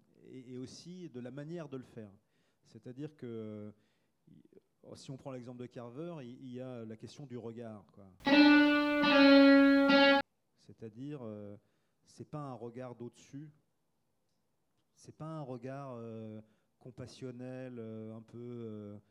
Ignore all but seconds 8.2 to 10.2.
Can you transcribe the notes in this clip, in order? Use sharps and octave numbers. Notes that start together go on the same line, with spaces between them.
C#4
D4
D4
C#4
C#4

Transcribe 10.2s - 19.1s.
C'est-à-dire c'est pas un regard d'au-dessus, c'est pas un regard euh, compassionnel, euh, un peu euh,